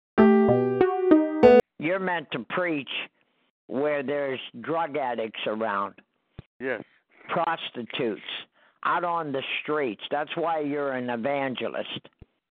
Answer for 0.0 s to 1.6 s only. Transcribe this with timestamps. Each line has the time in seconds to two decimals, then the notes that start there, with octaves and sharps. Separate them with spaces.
0.18 A3 G4
0.48 B2
0.81 F#4
1.11 D#4
1.43 A3 B3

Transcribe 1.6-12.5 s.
You're meant to preach where there's drug addicts around, Yes. prostitutes, out on the streets. That's why you're an evangelist.